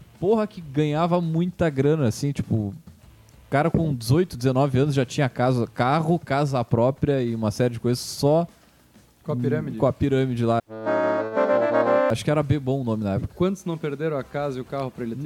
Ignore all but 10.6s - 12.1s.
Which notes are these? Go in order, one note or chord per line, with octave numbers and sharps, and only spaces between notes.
A2
F#3 C#4 D#4
A2
A3
G3 C4 D4
C4 D4
A#2
D4 E4
A#2 C#4 D#4
G3 C4 D4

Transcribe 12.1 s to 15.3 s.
Acho que era Bebom o nome na época. Quantos não perderam a casa e o carro pra ele ter?